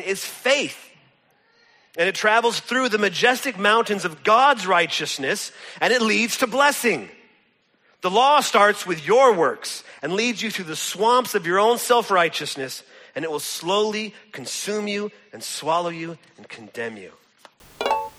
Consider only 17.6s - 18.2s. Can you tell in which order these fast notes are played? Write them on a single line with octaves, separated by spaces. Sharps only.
A#4 C#5 A5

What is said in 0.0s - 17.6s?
is faith. And it travels through the majestic mountains of God's righteousness and it leads to blessing. The law starts with your works and leads you through the swamps of your own self righteousness, and it will slowly consume you and swallow you and condemn you.